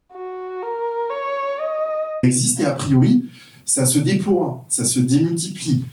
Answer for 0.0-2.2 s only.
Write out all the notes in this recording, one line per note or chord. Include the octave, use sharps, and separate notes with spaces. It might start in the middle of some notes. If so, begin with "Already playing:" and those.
F#4
A#4
C#5
D#5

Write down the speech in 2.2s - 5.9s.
existe et a priori, ça se déploie, ça se démultiplie,